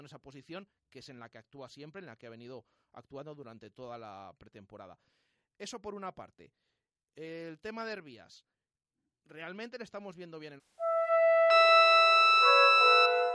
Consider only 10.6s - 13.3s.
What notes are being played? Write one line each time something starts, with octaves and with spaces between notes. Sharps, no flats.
E5
E6
B4 C#5
A4 B4 F5